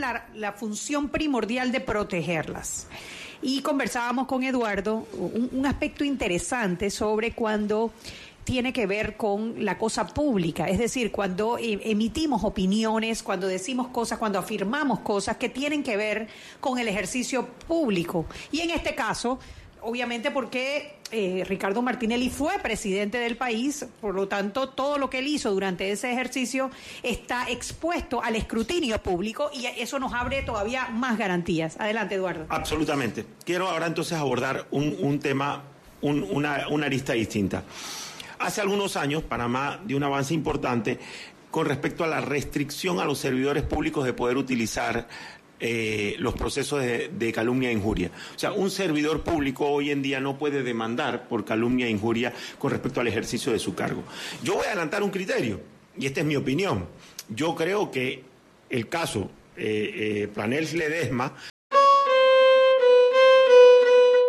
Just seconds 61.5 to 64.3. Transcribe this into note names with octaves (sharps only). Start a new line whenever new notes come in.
C#5
C5
B4
C5
B4
B4